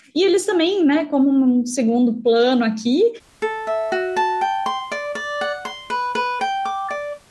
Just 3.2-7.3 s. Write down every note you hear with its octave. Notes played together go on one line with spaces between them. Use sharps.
A4
E5
F#4
A5
G5
C6
D5
D5
F#5
C6
B4
B4
G5
D6
D5